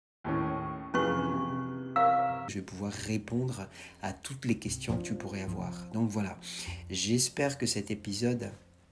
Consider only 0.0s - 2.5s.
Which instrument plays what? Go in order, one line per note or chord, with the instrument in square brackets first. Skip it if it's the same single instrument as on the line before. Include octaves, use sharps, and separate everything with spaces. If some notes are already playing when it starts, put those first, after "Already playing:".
[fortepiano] D#2 A2 C#4
[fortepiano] F2 G#4 [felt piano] C3 E3 [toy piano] C#4 B4 C#6
[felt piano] C3
[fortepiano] A#4 C#5 E5 [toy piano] F5 [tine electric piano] E6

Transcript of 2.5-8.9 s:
je vais pouvoir répondre à toutes les questions que tu pourrais avoir. Donc voilà, j'espère que cet épisode